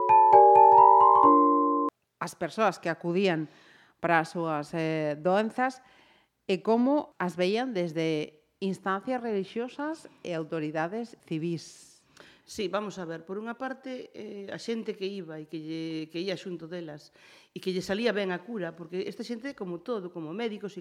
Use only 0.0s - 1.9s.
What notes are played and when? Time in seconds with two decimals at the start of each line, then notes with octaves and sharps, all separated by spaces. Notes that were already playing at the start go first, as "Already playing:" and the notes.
Already playing: F#4 A4 C#5 B5
0.09 A5
0.32 G4 A#4 D5 G#5
0.56 A5
0.72 A#5
0.78 B5
1.01 C6
1.15 C#6
1.23 D4 F4 A#4 C#5 C6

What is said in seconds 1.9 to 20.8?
as persoas que acudían para as súas eh, doenzas, e como as veían desde instancias religiosas e autoridades civis Sí, vamos a ver, por unha parte, eh, a xente que iba e que, lle, que ia xunto delas e que lle salía ben a cura, porque esta xente, como todo, como médicos e